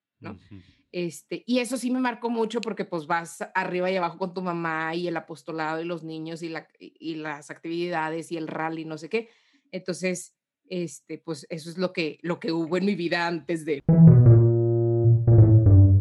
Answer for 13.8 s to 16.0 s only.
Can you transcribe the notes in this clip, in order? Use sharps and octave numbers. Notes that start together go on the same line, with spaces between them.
E3
B2
A#2
A#2
A2
G2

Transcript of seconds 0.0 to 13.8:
¿no? este, y eso sí me marcó mucho porque pues vas arriba y abajo con tu mamá y el apostolado y los niños y, la, y las actividades y el rally, no sé qué. Entonces, este, pues eso es lo que, lo que hubo en mi vida antes de,